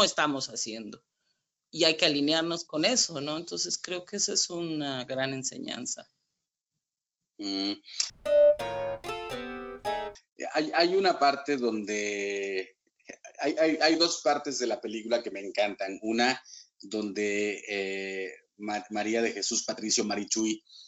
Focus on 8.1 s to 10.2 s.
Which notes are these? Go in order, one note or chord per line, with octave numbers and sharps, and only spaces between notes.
D4 D#5
A2 D#3 F4 C#5
F4 G4 A4
B3 C4 G4
A3 D#4 G#4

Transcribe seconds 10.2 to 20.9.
Hay, una parte donde hay, dos partes de la película que me encantan. Una donde eh, María de Jesús Patricio Marichuy